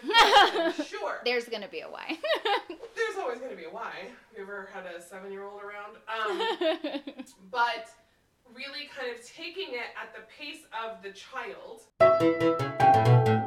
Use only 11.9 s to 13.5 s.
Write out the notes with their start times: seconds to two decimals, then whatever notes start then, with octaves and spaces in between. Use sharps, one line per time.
12.00 F#3 E5
12.20 E3
12.41 E3
12.59 C#3
12.80 C#3 G5
12.94 A2
13.05 B2
13.26 A2